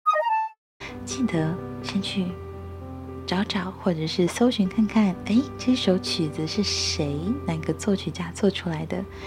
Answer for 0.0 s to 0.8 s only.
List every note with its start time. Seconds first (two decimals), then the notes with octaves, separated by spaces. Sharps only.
0.07 D#6
0.14 D#5
0.21 A#5
0.28 A5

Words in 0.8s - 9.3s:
记得先去找找，或者是搜寻看看，哎，这首曲子是谁哪个作曲家做出来的？